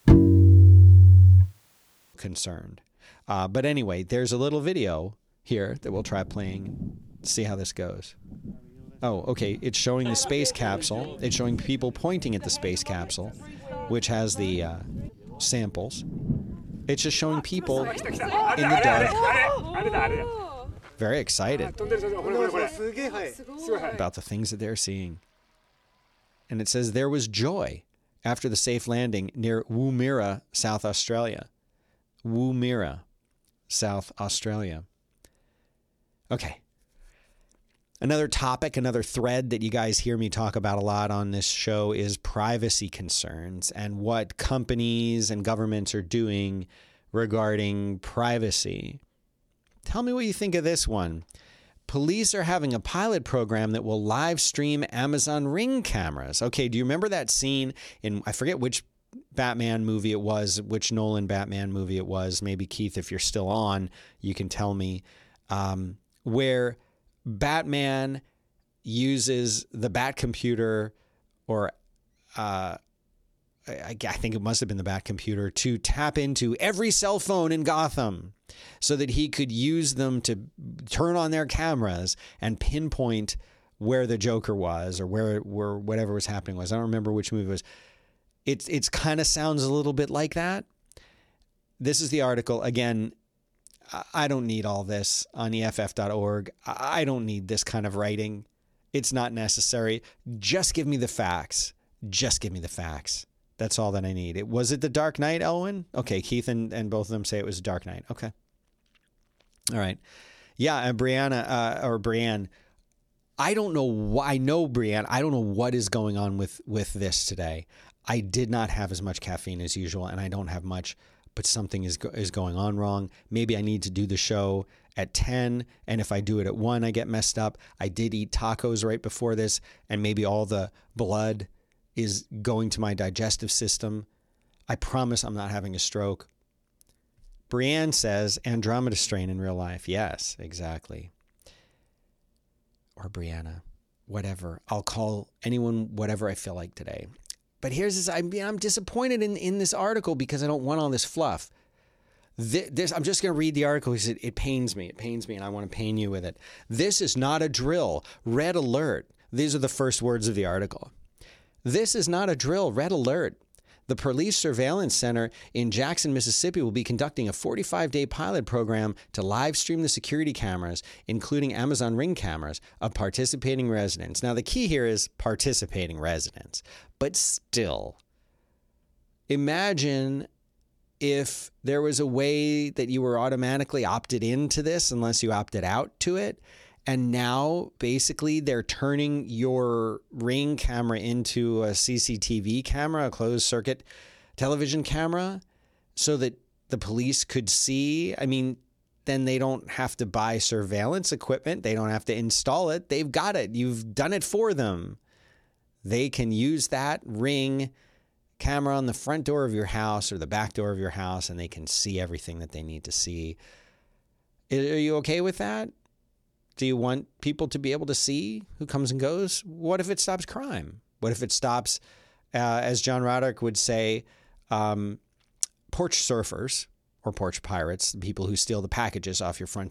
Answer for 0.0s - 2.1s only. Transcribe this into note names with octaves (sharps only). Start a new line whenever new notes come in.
F#2 E4